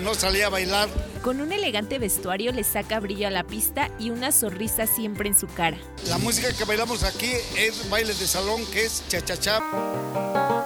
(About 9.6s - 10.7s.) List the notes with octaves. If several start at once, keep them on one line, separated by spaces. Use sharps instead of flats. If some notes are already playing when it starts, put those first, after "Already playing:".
Already playing: D#4
G3 A#3
C3
G3 A#3
C3 C#4
A#3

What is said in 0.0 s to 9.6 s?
No salí a bailar. Con un elegante vestuario le saca brillo a la pista y una sonrisa siempre en su cara. La música que bailamos aquí es baile de salón, que es chachachá,